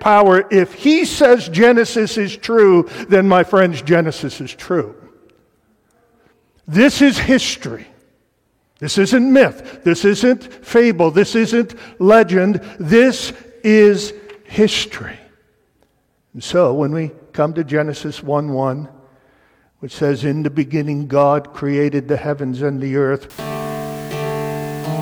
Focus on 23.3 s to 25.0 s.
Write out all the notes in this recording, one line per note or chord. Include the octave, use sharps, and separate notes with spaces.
D3 A3 G4
D3 A3 G4
D#3 A3